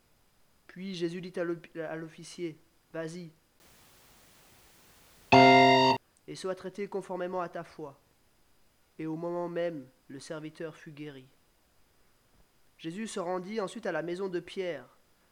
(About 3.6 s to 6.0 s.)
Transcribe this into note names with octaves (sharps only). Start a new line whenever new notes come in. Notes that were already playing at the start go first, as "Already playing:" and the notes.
C3 F5 A5 A#5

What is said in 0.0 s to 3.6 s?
Puis Jésus dit à l'officier, Vas-y,